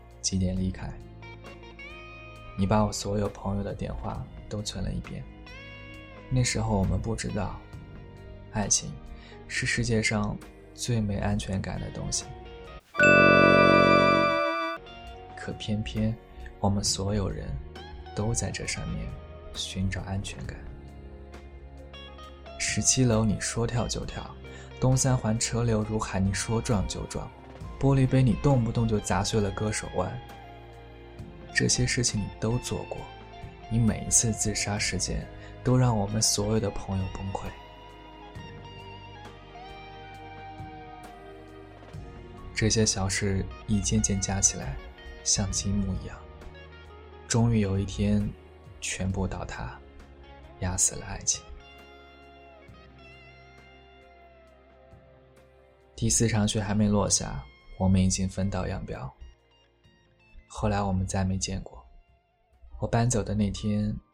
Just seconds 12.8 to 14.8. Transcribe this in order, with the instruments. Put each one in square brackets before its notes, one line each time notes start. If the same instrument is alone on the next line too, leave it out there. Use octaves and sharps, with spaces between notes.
[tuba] F#1 [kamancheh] E4 D6 [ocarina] D5 [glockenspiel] F#6 E7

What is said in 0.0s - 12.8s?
几点离开。你把我所有朋友的电话都存了一遍。那时候我们不知道，爱情是世界上最没安全感的东西。